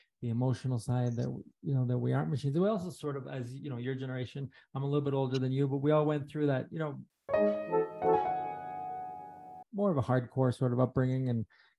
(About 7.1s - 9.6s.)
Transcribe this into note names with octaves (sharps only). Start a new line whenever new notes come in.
C#5
G#3 D#4 G#4 D#5
E3 C4 F#4 A4
E3 C4 D#4 F#4 A4 F#5
G#5
F#5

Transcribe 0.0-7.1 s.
the emotional side that you know that we aren't machines. We also sort of, as you know, your generation. I'm a little bit older than you, but we all went through that, you know,